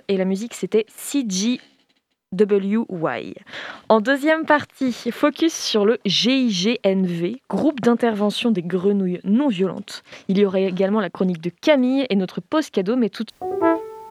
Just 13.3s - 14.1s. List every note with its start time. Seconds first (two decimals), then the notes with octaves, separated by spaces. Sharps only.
13.41 F#4
13.51 G4
13.61 E4 A4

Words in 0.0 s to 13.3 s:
et la musique c'était CGWY. En deuxième partie, focus sur le GIGNV, groupe d'intervention des grenouilles non violentes. Il y aurait également la chronique de Camille et notre pause cadeau, mais tout de